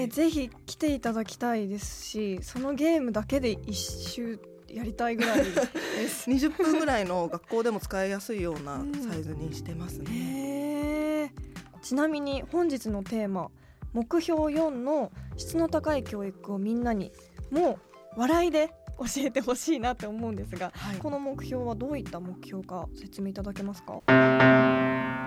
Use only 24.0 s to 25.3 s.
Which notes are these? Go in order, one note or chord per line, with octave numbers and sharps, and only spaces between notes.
C3
C3